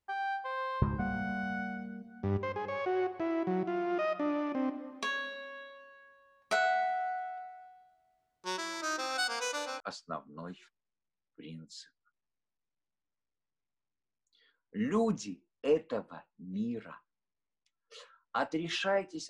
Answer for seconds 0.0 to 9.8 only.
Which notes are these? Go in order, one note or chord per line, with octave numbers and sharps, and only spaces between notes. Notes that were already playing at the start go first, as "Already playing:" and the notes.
G5
C5
C#2 G#2 B2
G3 A#3 F#5
G2
C5
G#4
C#5
F#4
E4
F#3
F4
D#5
D4
C4
C#5
E5 F#5
F#3
E4
D#4
C4
F#5
A#3
B4
D4
C4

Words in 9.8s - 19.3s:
основной принцип. Люди этого мира. Отрешайтесь